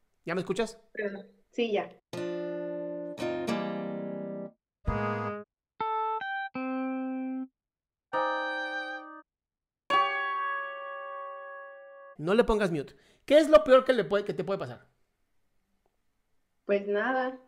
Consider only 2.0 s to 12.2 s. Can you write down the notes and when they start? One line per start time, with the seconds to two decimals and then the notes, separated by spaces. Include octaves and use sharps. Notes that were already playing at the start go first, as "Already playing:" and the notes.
2.13 F3 D4
3.18 D2 G2 C4 D#4 F4
3.47 E3 G3 G#3 A#3 C4
4.87 A2 G#3 A#3 B3 G#4
5.81 A4
6.21 G5
6.55 C4
8.13 D#4 C5 D5 G5 G#5
9.90 G4 C#5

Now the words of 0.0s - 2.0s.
¿Ya me escuchas? Sí, ya.